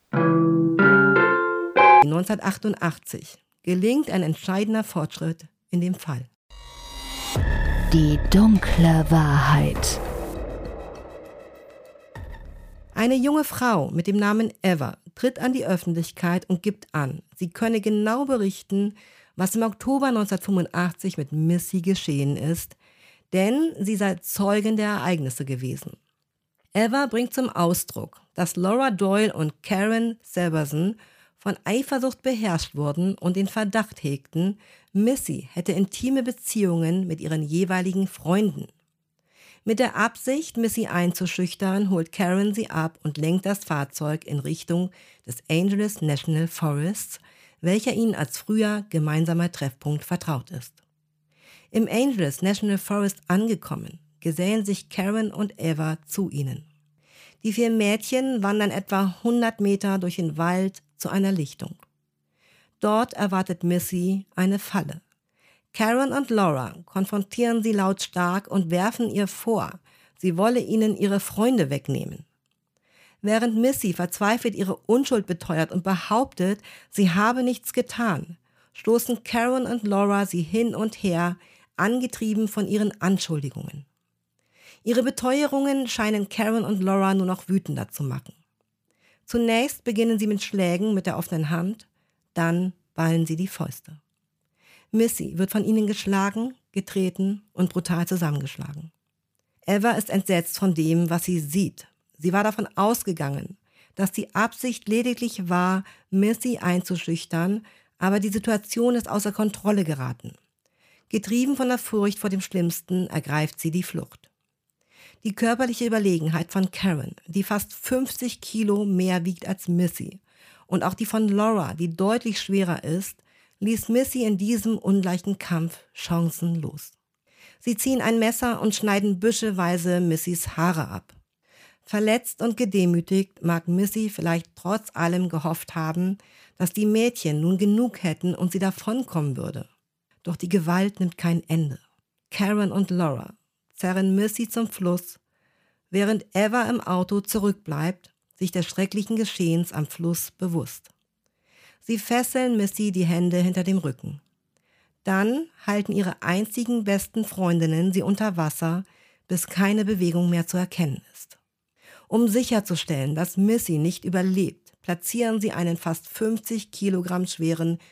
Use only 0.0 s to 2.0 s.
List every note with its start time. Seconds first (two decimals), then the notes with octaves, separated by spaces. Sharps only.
0.13 C#2 E3
0.79 C#3 G3 F6
1.16 F4 A4 C5
1.77 F#4 C5 G#5 C6 D7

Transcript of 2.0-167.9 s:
1988 gelingt ein entscheidender Fortschritt in dem Fall. Die dunkle Wahrheit. Eine junge Frau mit dem Namen Eva tritt an die Öffentlichkeit und gibt an, sie könne genau berichten, was im Oktober 1985 mit Missy geschehen ist, denn sie sei Zeugin der Ereignisse gewesen. Eva bringt zum Ausdruck, dass Laura Doyle und Karen Severson von Eifersucht beherrscht wurden und den Verdacht hegten, Missy hätte intime Beziehungen mit ihren jeweiligen Freunden. Mit der Absicht, Missy einzuschüchtern, holt Karen sie ab und lenkt das Fahrzeug in Richtung des Angeles National Forests, welcher ihnen als früher gemeinsamer Treffpunkt vertraut ist. Im Angeles National Forest angekommen, gesellen sich Karen und Eva zu ihnen. Die vier Mädchen wandern etwa 100 Meter durch den Wald zu einer Lichtung. Dort erwartet Missy eine Falle. Karen und Laura konfrontieren sie lautstark und werfen ihr vor, sie wolle ihnen ihre Freunde wegnehmen. Während Missy verzweifelt ihre Unschuld beteuert und behauptet, sie habe nichts getan, stoßen Karen und Laura sie hin und her, angetrieben von ihren Anschuldigungen. Ihre Beteuerungen scheinen Karen und Laura nur noch wütender zu machen. Zunächst beginnen sie mit Schlägen mit der offenen Hand, dann ballen sie die Fäuste. Missy wird von ihnen geschlagen, getreten und brutal zusammengeschlagen. Eva ist entsetzt von dem, was sie sieht. Sie war davon ausgegangen, dass die Absicht lediglich war, Missy einzuschüchtern, aber die Situation ist außer Kontrolle geraten. Getrieben von der Furcht vor dem Schlimmsten ergreift sie die Flucht. Die körperliche Überlegenheit von Karen, die fast 50 Kilo mehr wiegt als Missy, und auch die von Laura, die deutlich schwerer ist, ließ Missy in diesem ungleichen Kampf chancenlos. Sie ziehen ein Messer und schneiden büscheweise Missys Haare ab. Verletzt und gedemütigt mag Missy vielleicht trotz allem gehofft haben, dass die Mädchen nun genug hätten und sie davonkommen würde. Doch die Gewalt nimmt kein Ende. Karen und Laura zerren Missy zum Fluss, während Eva im Auto zurückbleibt, sich des schrecklichen Geschehens am Fluss bewusst. Sie fesseln Missy die Hände hinter dem Rücken. Dann halten ihre einzigen besten Freundinnen sie unter Wasser, bis keine Bewegung mehr zu erkennen ist. Um sicherzustellen, dass Missy nicht überlebt, platzieren sie einen fast 50 Kilogramm schweren